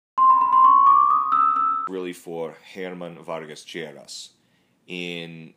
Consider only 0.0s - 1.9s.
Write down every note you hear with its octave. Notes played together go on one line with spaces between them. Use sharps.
C6
B5
B5
C6
C#6
D6
D#6
E6
E6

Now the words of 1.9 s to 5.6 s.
really for German Vargas Lleras. In